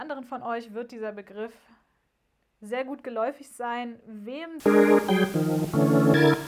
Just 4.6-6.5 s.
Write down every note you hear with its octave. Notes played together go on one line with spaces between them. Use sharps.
G#3 D4 G#4 A#4
F#3 G3 G#4 G5
D#3 F3
D3 E3 A3 C#4
D3 E4 A#4 G#6 A6